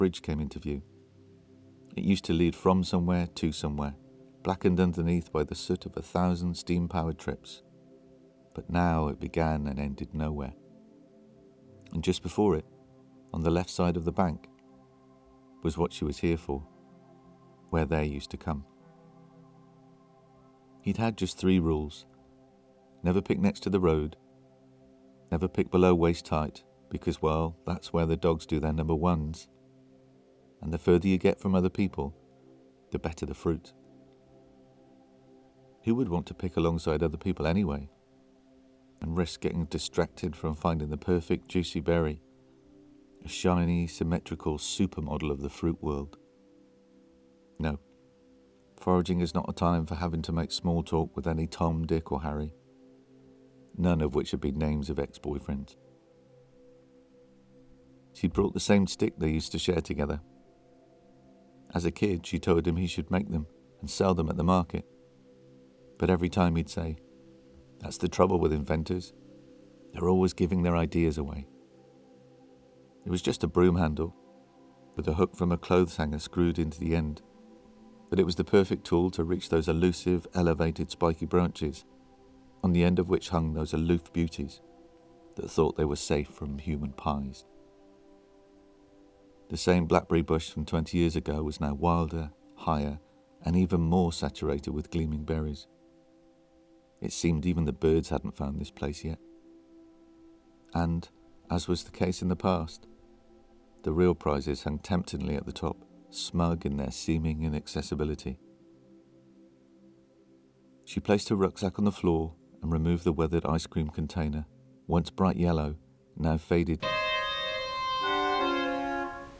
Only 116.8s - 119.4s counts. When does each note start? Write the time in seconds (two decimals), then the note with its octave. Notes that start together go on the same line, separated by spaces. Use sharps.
116.83 C5 C#5 D#5
118.02 D4 G4 F#5
118.39 C#4 F4 C#5